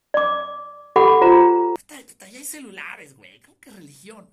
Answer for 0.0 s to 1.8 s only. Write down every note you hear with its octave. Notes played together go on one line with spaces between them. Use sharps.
D5 D6
G4 A4 F#5 B5 D6
F4 C5 A#5